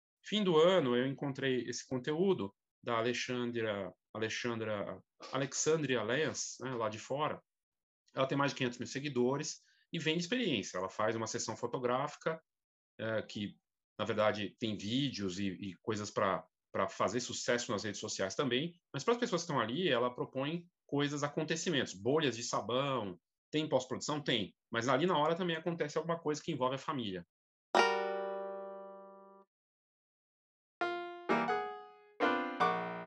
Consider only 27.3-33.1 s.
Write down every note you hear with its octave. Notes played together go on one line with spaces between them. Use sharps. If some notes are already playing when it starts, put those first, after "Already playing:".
G3 F#4 A#4
F4
E3 G3 A#3
G#4 F#5
B3 C4 D4 F4 B4
A#1 F#5 C#6 D6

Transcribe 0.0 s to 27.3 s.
Fim do ano, eu encontrei esse conteúdo da Alexandra, Alexandra, Alexandria Lenz, né, lá de fora. Ela tem mais de 500 mil seguidores e vende experiência. Ela faz uma sessão fotográfica é, que, na verdade, tem vídeos e, e coisas para fazer sucesso nas redes sociais também, mas para as pessoas que estão ali, ela propõe coisas, acontecimentos, bolhas de sabão, tem pós-produção? Tem, mas ali na hora também acontece alguma coisa que envolve a família.